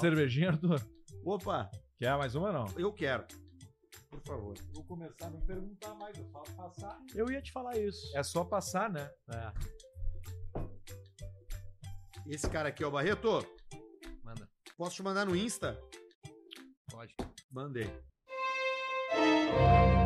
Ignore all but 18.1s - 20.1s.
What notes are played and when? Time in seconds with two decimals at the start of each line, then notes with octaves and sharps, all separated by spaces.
18.30 C5
19.10 D#4 A4 E5
19.52 C2 F#2 A#3 C5